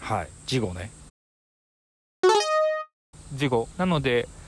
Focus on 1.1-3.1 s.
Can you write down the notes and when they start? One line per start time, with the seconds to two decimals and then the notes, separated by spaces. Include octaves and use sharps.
2.23 F#4
2.29 A4
2.35 G#4
2.40 D#5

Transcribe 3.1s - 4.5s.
事後。なので、